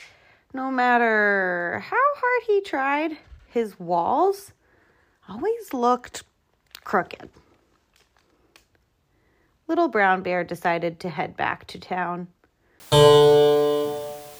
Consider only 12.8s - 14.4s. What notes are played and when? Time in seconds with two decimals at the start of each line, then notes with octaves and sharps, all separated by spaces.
12.92 D3